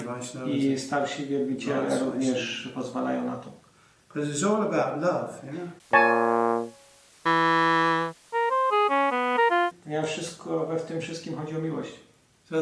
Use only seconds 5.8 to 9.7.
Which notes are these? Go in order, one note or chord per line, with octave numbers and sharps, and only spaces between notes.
A#2 C#5 G#5 A5
E3
A#4
C5
G#4
C#4
B3
A#4
F4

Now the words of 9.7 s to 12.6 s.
Ponieważ wszystko, we w tym wszystkim chodzi o miłość. So